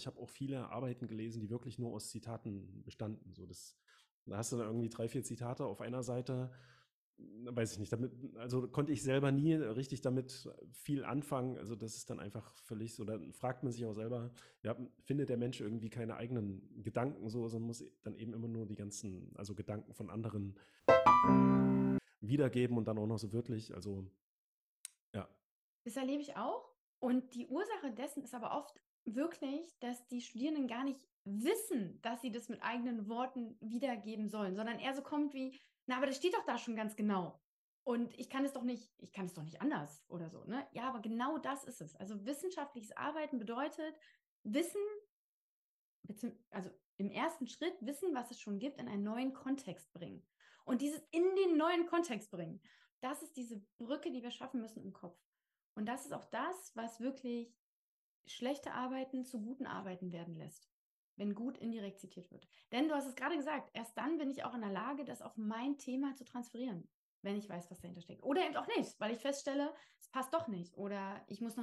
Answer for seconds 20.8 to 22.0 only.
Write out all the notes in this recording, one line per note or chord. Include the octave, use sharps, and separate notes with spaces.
C5 E5
B5 D6
C2 C3 G3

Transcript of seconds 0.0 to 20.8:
Ich habe auch viele Arbeiten gelesen, die wirklich nur aus Zitaten bestanden. So das, da hast du dann irgendwie drei, vier Zitate auf einer Seite weiß ich nicht, damit, also konnte ich selber nie richtig damit viel anfangen. Also das ist dann einfach völlig so, dann fragt man sich auch selber, ja, findet der Mensch irgendwie keine eigenen Gedanken so, sondern muss dann eben immer nur die ganzen, also Gedanken von anderen